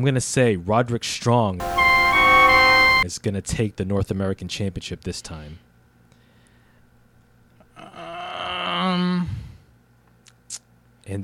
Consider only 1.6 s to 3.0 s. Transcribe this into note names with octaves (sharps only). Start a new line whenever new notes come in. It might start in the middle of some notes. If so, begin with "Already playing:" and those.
Already playing: C4 F4
C6
C4 D#4 F#4 C#6
C6